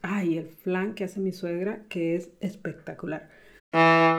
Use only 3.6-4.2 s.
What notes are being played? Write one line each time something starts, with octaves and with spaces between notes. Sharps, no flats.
E3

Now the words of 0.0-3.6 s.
Ay, el flan que hace mi suegra, que es espectacular.